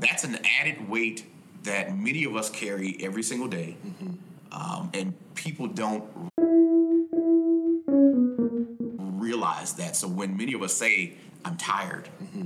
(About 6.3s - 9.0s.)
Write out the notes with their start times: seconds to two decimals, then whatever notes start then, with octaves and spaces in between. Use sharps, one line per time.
6.38 E4
7.13 E4
7.88 C#4
8.13 B3
8.39 A#3
8.80 A#3